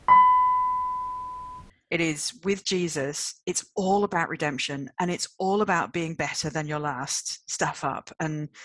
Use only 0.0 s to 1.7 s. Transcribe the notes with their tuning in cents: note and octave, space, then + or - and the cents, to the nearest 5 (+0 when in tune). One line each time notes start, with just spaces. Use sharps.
B5 +25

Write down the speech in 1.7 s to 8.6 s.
it is with jesus it's all about redemption and it's all about being better than your last stuff up and